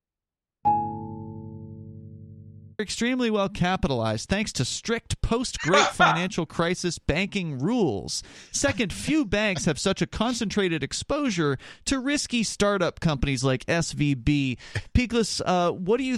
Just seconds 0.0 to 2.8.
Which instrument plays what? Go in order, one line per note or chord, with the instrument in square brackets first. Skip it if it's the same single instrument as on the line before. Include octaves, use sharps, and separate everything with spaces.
[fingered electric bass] G1 A2 [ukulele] G#5 A5